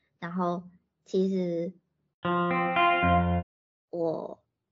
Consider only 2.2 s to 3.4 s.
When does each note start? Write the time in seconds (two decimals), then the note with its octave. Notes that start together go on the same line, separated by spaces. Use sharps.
2.25 F3
2.51 C4
2.76 F4
3.03 F2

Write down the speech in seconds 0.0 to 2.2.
然后其实